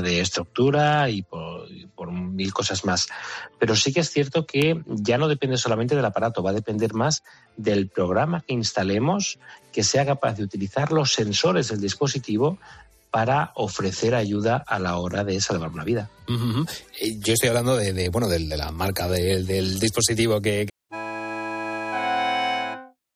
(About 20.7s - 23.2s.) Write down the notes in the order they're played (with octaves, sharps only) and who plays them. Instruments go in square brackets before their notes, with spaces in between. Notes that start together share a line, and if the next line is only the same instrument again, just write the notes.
[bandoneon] A2 E4 G#5
[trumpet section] C4 F#5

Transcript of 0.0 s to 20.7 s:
de estructura y por, y por mil cosas más. Pero sí que es cierto que ya no depende solamente del aparato, va a depender más del programa que instalemos que sea capaz de utilizar los sensores del dispositivo para ofrecer ayuda a la hora de salvar una vida. Eh, Yo estoy hablando de, de, bueno del- de, la marca del, del dispositivo que,